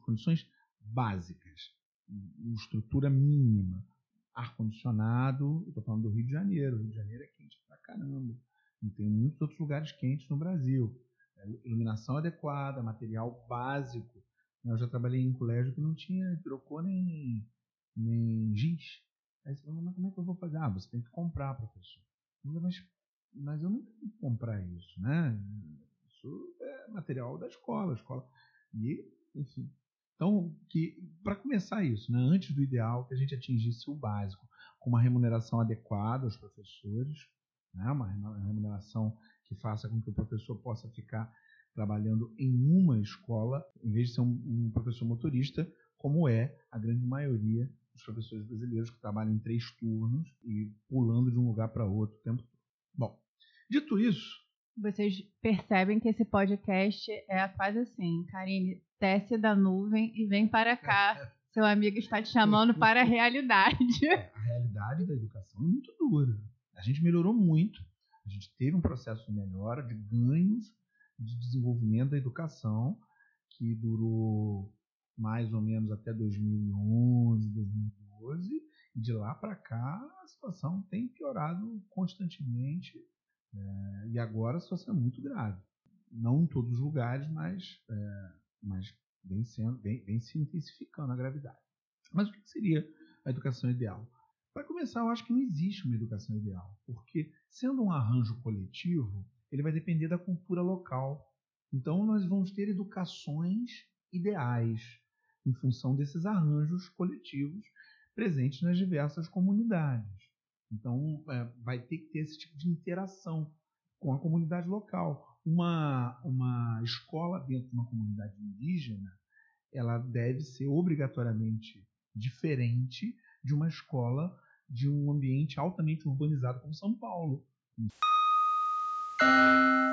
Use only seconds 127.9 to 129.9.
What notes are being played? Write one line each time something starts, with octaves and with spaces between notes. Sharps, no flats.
D#6
C4 D#5 E6 F#6 C7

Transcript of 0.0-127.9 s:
condições básicas, estrutura mínima, ar-condicionado, estou falando do Rio de Janeiro, o Rio de Janeiro é quente pra caramba, e tem muitos outros lugares quentes no Brasil. É, iluminação adequada, material básico. Eu já trabalhei em colégio que não tinha hidrocor nem, nem giz. Aí você mas como é que eu vou fazer? Ah, você tem que comprar, professor. Mas, mas eu não tenho que comprar isso, né? Isso é material da escola, escola. E, enfim. Então, para começar isso, né, antes do ideal, que a gente atingisse o básico, com uma remuneração adequada aos professores, né, uma remuneração que faça com que o professor possa ficar trabalhando em uma escola, em vez de ser um, um professor motorista, como é a grande maioria dos professores brasileiros que trabalham em três turnos e pulando de um lugar para outro o tempo todo. Bom, dito isso. Vocês percebem que esse podcast é quase assim, Karine, desce da nuvem e vem para cá. Seu amigo está te chamando para a realidade. A realidade da educação é muito dura. A gente melhorou muito. A gente teve um processo de melhora, de ganhos, de desenvolvimento da educação, que durou mais ou menos até 2011, 2012, e de lá para cá a situação tem piorado constantemente, é, e agora a situação é muito grave. Não em todos os lugares, mas, é, mas vem, sendo, vem, vem se intensificando a gravidade. Mas o que seria a educação ideal? Para começar, eu acho que não existe uma educação ideal, porque sendo um arranjo coletivo, ele vai depender da cultura local. Então, nós vamos ter educações ideais, em função desses arranjos coletivos presentes nas diversas comunidades. Então, é, vai ter que ter esse tipo de interação com a comunidade local. Uma, uma escola dentro de uma comunidade indígena, ela deve ser obrigatoriamente diferente de uma escola de um ambiente altamente urbanizado como São Paulo, como